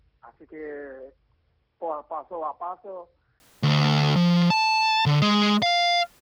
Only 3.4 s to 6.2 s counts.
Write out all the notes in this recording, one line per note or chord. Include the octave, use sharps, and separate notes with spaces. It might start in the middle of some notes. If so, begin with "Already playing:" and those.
D2
F3
A5
D3
G#3
F5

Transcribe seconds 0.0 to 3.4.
Así que paso a paso